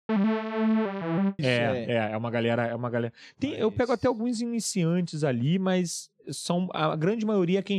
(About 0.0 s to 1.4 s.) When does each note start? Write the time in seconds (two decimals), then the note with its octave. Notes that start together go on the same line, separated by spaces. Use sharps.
0.09 A3
0.16 G3
0.24 A3
0.85 G3
1.01 E3
1.18 G3